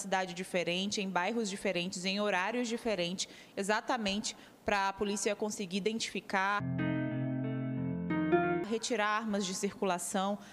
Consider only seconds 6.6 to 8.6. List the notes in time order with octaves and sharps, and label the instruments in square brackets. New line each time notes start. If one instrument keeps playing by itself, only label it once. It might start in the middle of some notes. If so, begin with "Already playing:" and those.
Already playing: [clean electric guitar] F2 C3
[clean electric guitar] A3 [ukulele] D#4
[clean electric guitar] C3
A3
F2
[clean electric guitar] D#3 [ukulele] D#4
[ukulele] F4
[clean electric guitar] D#3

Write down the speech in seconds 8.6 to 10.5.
retirar armas de circulação,